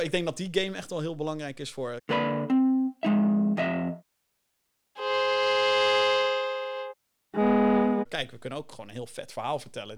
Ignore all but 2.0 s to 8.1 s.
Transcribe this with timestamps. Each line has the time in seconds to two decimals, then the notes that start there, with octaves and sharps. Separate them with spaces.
2.09 D3 A#3 B4 D5 B5
2.50 C4
3.03 F2 G#3 D#4 E5
3.57 F2 D#5 E5
5.00 G#4 C5
7.35 G#3 B3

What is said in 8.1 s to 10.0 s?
Kijk, we kunnen ook gewoon een heel vet verhaal vertellen...